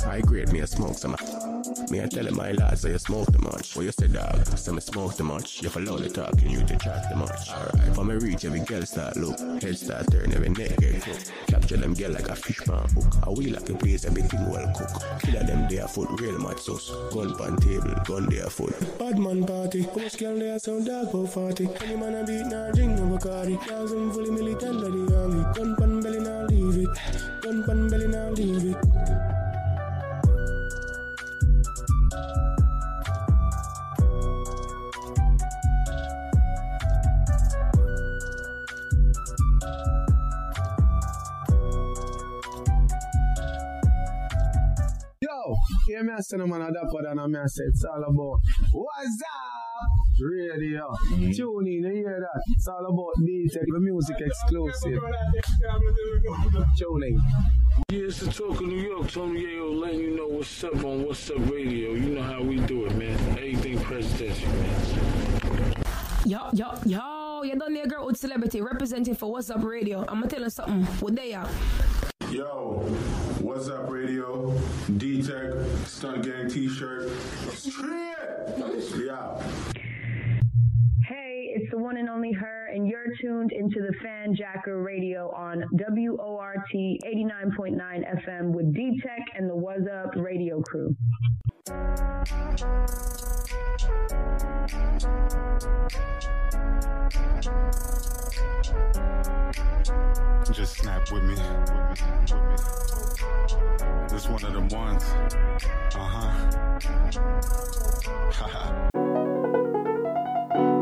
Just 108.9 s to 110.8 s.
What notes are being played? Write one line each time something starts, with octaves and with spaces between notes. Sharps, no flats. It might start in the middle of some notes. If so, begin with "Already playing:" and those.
D3 F#3 B3 C#5
C#5
D#5
C#5
C5
B4
B4
A#4
G#4
A4
A#4
E5
F5
F#5
F5
F5
D3 F#3 B3 F#5